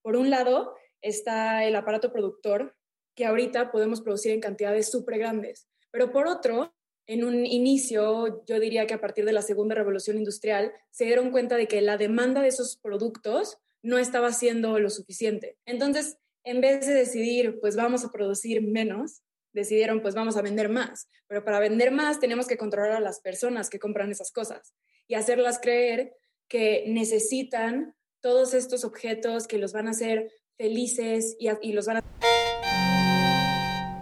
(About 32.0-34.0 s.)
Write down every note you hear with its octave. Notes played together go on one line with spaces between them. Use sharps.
A#4 F5
C#3 F#3 C4 G5 A#5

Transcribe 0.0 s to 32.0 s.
Por un lado está el aparato productor, que ahorita podemos producir en cantidades súper grandes. Pero por otro, en un inicio, yo diría que a partir de la segunda revolución industrial, se dieron cuenta de que la demanda de esos productos no estaba siendo lo suficiente. Entonces, en vez de decidir, pues vamos a producir menos, decidieron, pues vamos a vender más. Pero para vender más tenemos que controlar a las personas que compran esas cosas y hacerlas creer que necesitan todos estos objetos que los van a hacer felices y, los van a